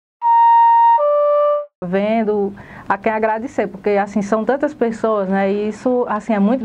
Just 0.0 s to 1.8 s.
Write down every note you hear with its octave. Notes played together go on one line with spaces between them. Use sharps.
A#5
D5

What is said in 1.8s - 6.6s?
vendo a quem agradecer, porque assim são tantas pessoas, né? E isso assim é muito